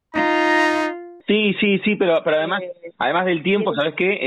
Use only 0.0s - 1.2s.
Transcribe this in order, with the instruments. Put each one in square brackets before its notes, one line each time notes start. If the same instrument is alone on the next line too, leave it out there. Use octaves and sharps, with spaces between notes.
[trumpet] D#4 [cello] F4 [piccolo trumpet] A#5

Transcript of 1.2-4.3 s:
Sí, sí, sí, pero, pero además, eh, además del tiempo, ¿sabes qué?